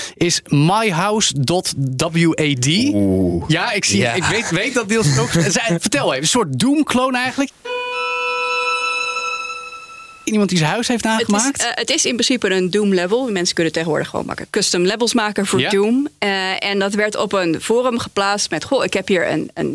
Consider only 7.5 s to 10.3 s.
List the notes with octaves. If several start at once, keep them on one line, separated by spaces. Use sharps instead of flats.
B4
E6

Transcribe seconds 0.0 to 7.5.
is myhouse.wad. Ja, ik, zie, Ja. ik weet, weet dat deels ook. Vertel even, een soort Doom-clone eigenlijk.